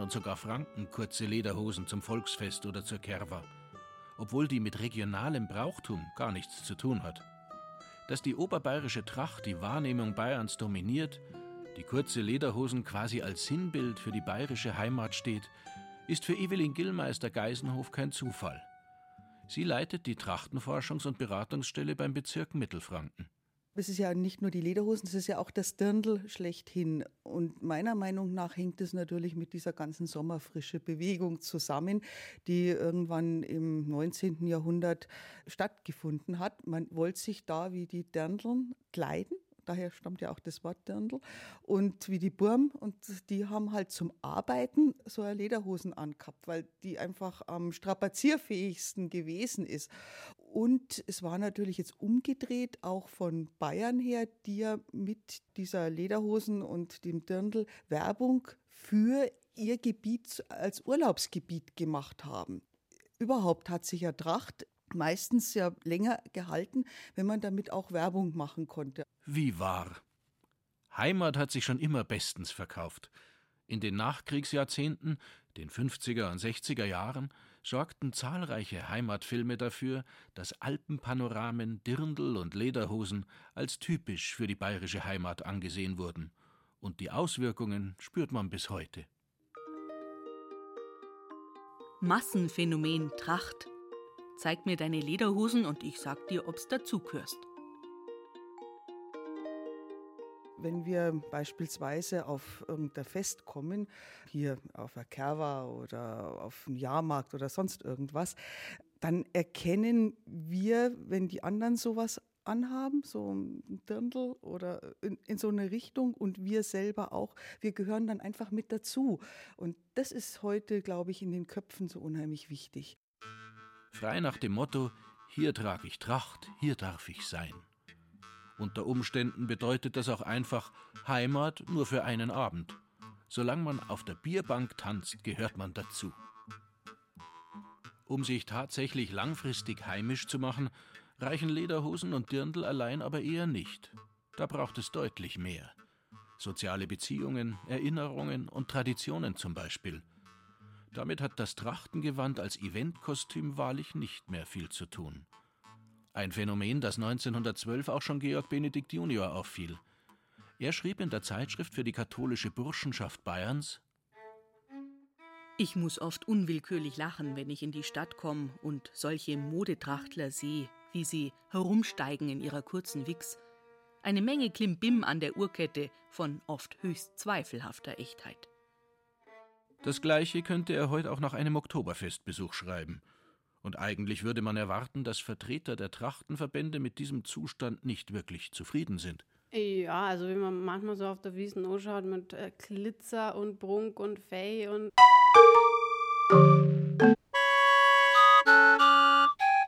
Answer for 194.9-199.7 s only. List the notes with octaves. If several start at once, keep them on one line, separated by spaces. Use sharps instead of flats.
F#5 B5
A4 A#4 G#5 D6
A#5
D3 F3 G4
A3 B3 A4
C#5 B5 C#6
D#6
C#4 A4 F#6
C#4 D6 F6 F#6
G5 G#5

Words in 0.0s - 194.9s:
und sogar Franken kurze Lederhosen zum Volksfest oder zur Kerwa, obwohl die mit regionalem Brauchtum gar nichts zu tun hat. Dass die oberbayerische Tracht die Wahrnehmung Bayerns dominiert, die kurze Lederhosen quasi als Sinnbild für die bayerische Heimat steht, ist für Evelyn Gillmeister Geisenhof kein Zufall. Sie leitet die Trachtenforschungs- und Beratungsstelle beim Bezirk Mittelfranken. Es ist ja nicht nur die Lederhosen, es ist ja auch das Dirndl schlechthin. Und meiner Meinung nach hängt es natürlich mit dieser ganzen sommerfrische Bewegung zusammen, die irgendwann im 19. Jahrhundert stattgefunden hat. Man wollte sich da wie die Dirndln kleiden daher stammt ja auch das Wort Dirndl, und wie die Burm. Und die haben halt zum Arbeiten so eine Lederhosen angehabt, weil die einfach am strapazierfähigsten gewesen ist. Und es war natürlich jetzt umgedreht, auch von Bayern her, die ja mit dieser Lederhosen und dem Dirndl Werbung für ihr Gebiet als Urlaubsgebiet gemacht haben. Überhaupt hat sich ja Tracht meistens ja länger gehalten, wenn man damit auch Werbung machen konnte. Wie wahr. Heimat hat sich schon immer bestens verkauft. In den Nachkriegsjahrzehnten, den 50er und 60er Jahren, sorgten zahlreiche Heimatfilme dafür, dass Alpenpanoramen, Dirndl und Lederhosen als typisch für die bayerische Heimat angesehen wurden. Und die Auswirkungen spürt man bis heute. Massenphänomen Tracht Zeig mir deine Lederhosen und ich sag dir, ob's dazugehörst. Wenn wir beispielsweise auf irgendein Fest kommen, hier auf der Kerwa oder auf einen Jahrmarkt oder sonst irgendwas, dann erkennen wir, wenn die anderen sowas anhaben, so ein Dirndl oder in, in, so eine Richtung und wir selber auch, wir gehören dann einfach mit dazu. Und das ist heute, glaube ich, in den Köpfen so unheimlich wichtig frei nach dem Motto Hier trag ich Tracht, hier darf ich sein. Unter Umständen bedeutet das auch einfach Heimat nur für einen Abend. Solange man auf der Bierbank tanzt, gehört man dazu. Um sich tatsächlich langfristig heimisch zu machen, reichen Lederhosen und Dirndl allein aber eher nicht. Da braucht es deutlich mehr. Soziale Beziehungen, Erinnerungen und Traditionen zum Beispiel– damit hat das Trachtengewand als Eventkostüm wahrlich nicht mehr viel zu tun. Ein Phänomen, das 1912 auch schon Georg Benedikt Junior auffiel. Er schrieb in der Zeitschrift für die katholische Burschenschaft Bayerns Ich muss oft unwillkürlich lachen, wenn ich in die Stadt komme und solche Modetrachtler sehe, wie sie herumsteigen in ihrer kurzen Wichs. Eine Menge Klimbim an der Uhrkette von oft höchst zweifelhafter Echtheit. Das gleiche könnte er heute auch nach einem Oktoberfestbesuch schreiben. Und eigentlich würde man erwarten, dass Vertreter der Trachtenverbände mit diesem Zustand nicht wirklich zufrieden sind. Ja, also wenn man manchmal so auf der Wiesen anschaut mit äh, Glitzer und Prunk und Fei und